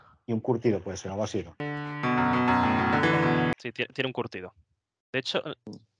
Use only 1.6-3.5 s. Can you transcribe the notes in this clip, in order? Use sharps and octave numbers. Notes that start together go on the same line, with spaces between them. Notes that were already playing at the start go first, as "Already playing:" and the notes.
Already playing: D3
B2
F#2
B2
F#2
A2
B2
D3
E3
D3
B2